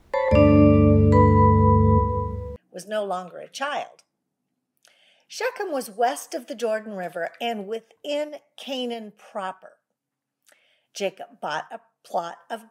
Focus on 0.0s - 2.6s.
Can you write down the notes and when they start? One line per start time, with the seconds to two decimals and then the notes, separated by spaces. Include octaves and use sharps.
0.14 C5 C#5 A5 B5
0.31 D2 G2 A3 D4 D5
1.12 B4 B5